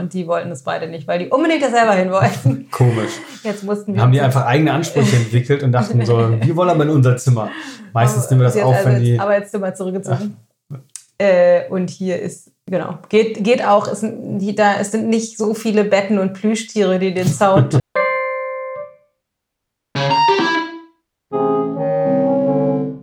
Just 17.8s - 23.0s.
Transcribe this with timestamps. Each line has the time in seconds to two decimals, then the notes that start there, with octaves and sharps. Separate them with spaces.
17.96 C5 D5 C7
19.96 C#3
20.11 A#5
20.28 G4
20.40 E4
21.32 A1 C3 G#4
21.76 D#3 C#4
22.05 C2
22.39 D3